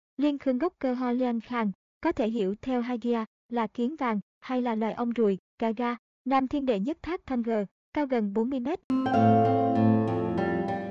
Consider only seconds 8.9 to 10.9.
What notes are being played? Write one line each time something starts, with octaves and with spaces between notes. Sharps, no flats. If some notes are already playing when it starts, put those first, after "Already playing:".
Already playing: C4
G5
A2 F5
C4
A2
F2
G3
G3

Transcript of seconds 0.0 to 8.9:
Liên Khương gốc cơ ho Liên Khang, có thể hiểu theo Hagia là kiến vàng hay là loài ong ruồi, Gaga. Nam thiên đệ nhất thác Thanh Gờ, cao gần 40 m,